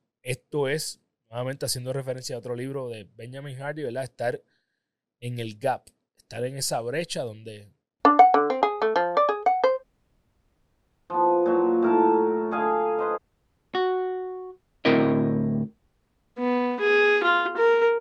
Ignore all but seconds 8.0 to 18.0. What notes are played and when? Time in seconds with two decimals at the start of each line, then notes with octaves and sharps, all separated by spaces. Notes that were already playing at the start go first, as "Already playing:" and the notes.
8.05 D4
8.19 F#5
8.34 D3
8.50 C4
8.63 G#4
8.82 A3
8.96 F3
9.17 D5
9.29 G#4
9.46 F#5
9.64 C5
11.10 F3 B3
11.46 A#2 F#3
11.82 A2 A#4 A5
12.51 D3 G#4 F5 G#5
12.99 B4 C5 D#5
13.75 F#4
14.85 D2 A2 C4 E4 A#4 D#5
16.38 B3
16.80 G#4
17.23 F4
17.57 A#4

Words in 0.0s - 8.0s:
esto es, nuevamente haciendo referencia a otro libro de Benjamin Hardy, ¿verdad? Estar en el gap, estar en esa brecha donde